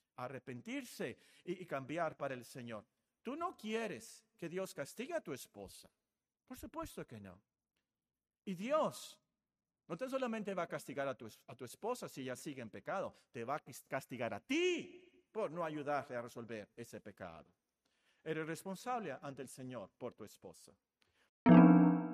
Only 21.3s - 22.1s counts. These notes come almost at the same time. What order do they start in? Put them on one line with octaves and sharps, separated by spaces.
B3 F3 D#4 D4 C4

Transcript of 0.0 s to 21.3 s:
arrepentirse y, cambiar para el Señor. Tú no quieres que Dios castigue a tu esposa. Por supuesto que no. Y Dios no te solamente va a castigar a a tu esposa si ella sigue en pecado, te va a castigar a ti por no ayudarle a resolver ese pecado. Eres responsable ante el Señor por tu esposa.